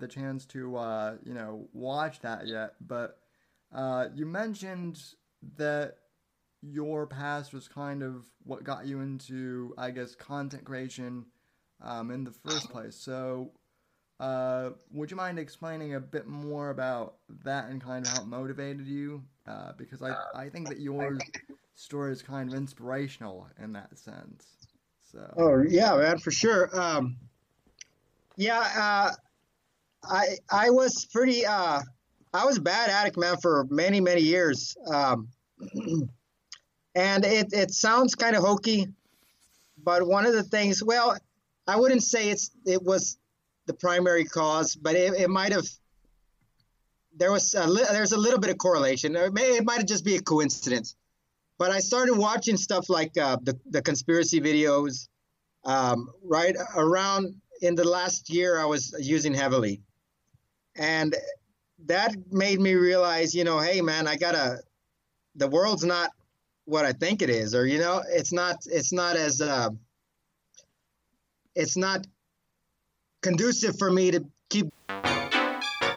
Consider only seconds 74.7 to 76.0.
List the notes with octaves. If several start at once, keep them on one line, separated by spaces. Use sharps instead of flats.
G2
G1 E2 C#3 F4 D6 C#7
B3 C4 D4 E4 F#4 A4
G#5 D6 D7
G#1 B2 A#4 C#5 D6 A6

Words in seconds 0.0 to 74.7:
the chance to uh, you know watch that yet, but uh, you mentioned that your past was kind of what got you into, I guess, content creation um, in the first place. So, uh, would you mind explaining a bit more about that and kind of how it motivated you? Uh, because I, I think that your story is kind of inspirational in that sense. So. Oh yeah, man, for sure. Um, yeah, uh, I I was pretty. Uh, I was a bad addict, man, for many many years. Um, and it, it sounds kind of hokey, but one of the things, well, I wouldn't say it's it was the primary cause, but it, it might have. There was a li- there's a little bit of correlation. It, it might just be a coincidence, but I started watching stuff like uh, the the conspiracy videos. Um, right around in the last year, I was using heavily, and that made me realize, you know, hey man, I gotta. The world's not what I think it is, or you know, it's not it's not as uh, it's not conducive for me to keep